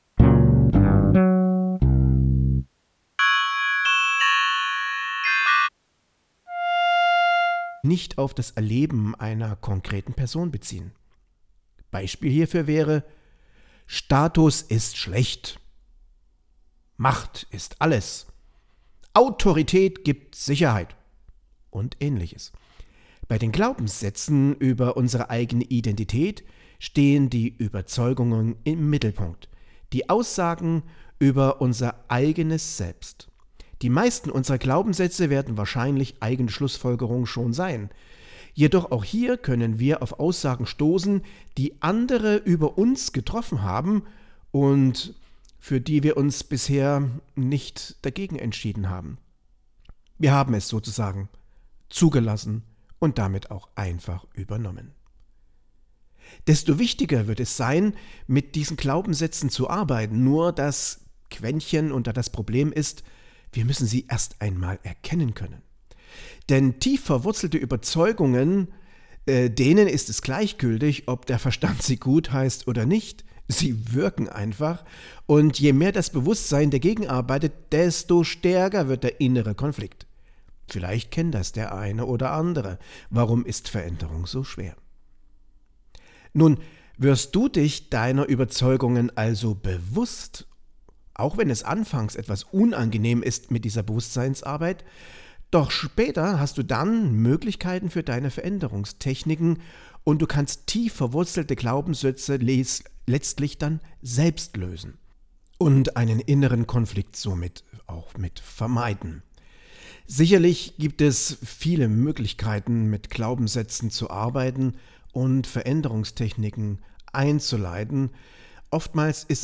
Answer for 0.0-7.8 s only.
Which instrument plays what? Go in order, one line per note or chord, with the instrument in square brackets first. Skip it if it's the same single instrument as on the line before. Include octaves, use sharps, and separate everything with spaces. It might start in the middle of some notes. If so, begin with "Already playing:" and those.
[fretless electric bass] C#2 A#2 C#3 F#3
G#1 G2 D4
F#3
C2
[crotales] C#6 E6 F#6 G#6 D7 F#7
C#6 F#6 E7 G7
C#6 A6 A#6 F7 F#7
G6 A6 C7 D#7
D6 F#6 A#6 B6
[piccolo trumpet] F5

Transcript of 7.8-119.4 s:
nicht auf das Erleben einer konkreten Person beziehen. Beispiel hierfür wäre Status ist schlecht. Macht ist alles. Autorität gibt Sicherheit und ähnliches. Bei den Glaubenssätzen über unsere eigene Identität stehen die Überzeugungen im Mittelpunkt, die Aussagen über unser eigenes Selbst. Die meisten unserer Glaubenssätze werden wahrscheinlich eigene Schlussfolgerungen schon sein. Jedoch auch hier können wir auf Aussagen stoßen, die andere über uns getroffen haben und für die wir uns bisher nicht dagegen entschieden haben. Wir haben es sozusagen zugelassen und damit auch einfach übernommen. Desto wichtiger wird es sein, mit diesen Glaubenssätzen zu arbeiten, nur das Quäntchen und das Problem ist, wir müssen sie erst einmal erkennen können. Denn tief verwurzelte Überzeugungen, äh, denen ist es gleichgültig, ob der Verstand sie gut heißt oder nicht. Sie wirken einfach und je mehr das Bewusstsein dagegen arbeitet, desto stärker wird der innere Konflikt. Vielleicht kennt das der eine oder andere. Warum ist Veränderung so schwer? Nun, wirst du dich deiner Überzeugungen also bewusst, auch wenn es anfangs etwas unangenehm ist mit dieser Bewusstseinsarbeit, doch später hast du dann Möglichkeiten für deine Veränderungstechniken und du kannst tief verwurzelte Glaubenssätze letztlich dann selbst lösen und einen inneren Konflikt somit auch mit vermeiden. Sicherlich gibt es viele Möglichkeiten, mit Glaubenssätzen zu arbeiten und Veränderungstechniken einzuleiten. Oftmals ist